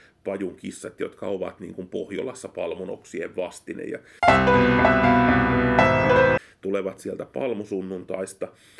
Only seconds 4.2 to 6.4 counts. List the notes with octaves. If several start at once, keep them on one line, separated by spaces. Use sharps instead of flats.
F5
C2 E5
B4
B2
C2
E5
B2 F5
C2
B2
G#1 E5
G#1
B4
C5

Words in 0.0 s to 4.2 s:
pajun kissat, jotka ovat niin kuin Pohjolassa palmunoksien vastine ja